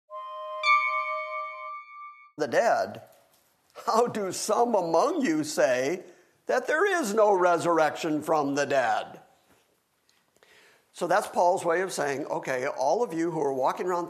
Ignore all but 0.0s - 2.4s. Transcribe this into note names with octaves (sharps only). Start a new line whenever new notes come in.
D#5 C6
D6 C#7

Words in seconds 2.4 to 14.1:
the dead, how do some among you say that there is no resurrection from the dead? So that's Paul's way of saying, okay, all of you who are walking around